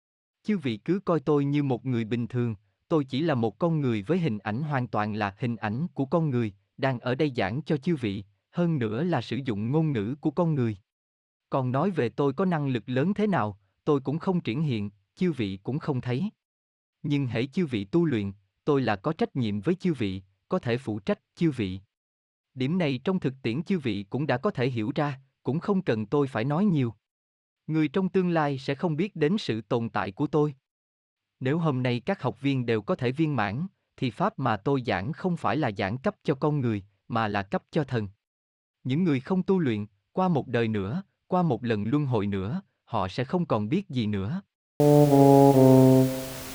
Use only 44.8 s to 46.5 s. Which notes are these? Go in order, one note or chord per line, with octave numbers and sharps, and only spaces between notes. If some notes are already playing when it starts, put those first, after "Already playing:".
Already playing: D3
C#3
C3